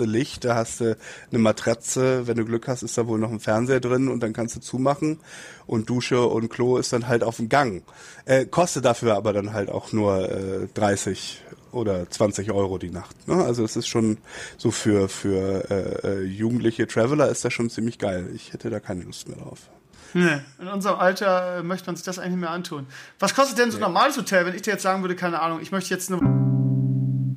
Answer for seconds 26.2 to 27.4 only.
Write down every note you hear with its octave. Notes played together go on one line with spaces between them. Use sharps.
C3 G3 C4 C#4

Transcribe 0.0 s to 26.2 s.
Licht, da hast du eine Matratze. Wenn du Glück hast, ist da wohl noch ein Fernseher drin und dann kannst du zumachen. Und Dusche und Klo ist dann halt auf dem Gang. Äh, kostet dafür aber dann halt auch nur äh, 30 oder 20 Euro die Nacht. Ne? Also es ist schon so für, für äh, äh, jugendliche Traveler ist das schon ziemlich geil. Ich hätte da keine Lust mehr drauf. Nee, in unserem Alter äh, möchte man sich das eigentlich nicht mehr antun. Was kostet denn so ein nee. normales Hotel, wenn ich dir jetzt sagen würde, keine Ahnung, ich möchte jetzt eine